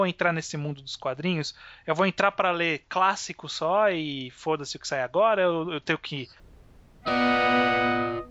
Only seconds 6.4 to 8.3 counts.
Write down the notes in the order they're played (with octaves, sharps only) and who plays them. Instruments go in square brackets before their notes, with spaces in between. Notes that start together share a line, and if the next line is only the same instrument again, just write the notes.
[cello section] B3 [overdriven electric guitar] F4 D5 [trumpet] D#5 [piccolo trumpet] F#5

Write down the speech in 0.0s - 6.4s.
entrar nesse mundo dos quadrinhos? Eu vou entrar pra ler clássico só e foda-se o que sai agora? Eu, eu tenho que